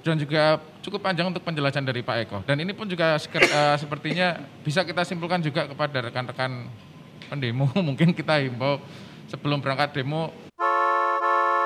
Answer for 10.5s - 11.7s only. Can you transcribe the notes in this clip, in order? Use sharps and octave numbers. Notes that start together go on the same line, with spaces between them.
F4 A4 C#5
F4 A4 C#5